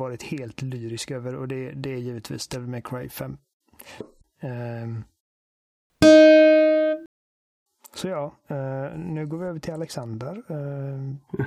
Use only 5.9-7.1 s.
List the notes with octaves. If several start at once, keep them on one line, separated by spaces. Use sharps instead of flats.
D#4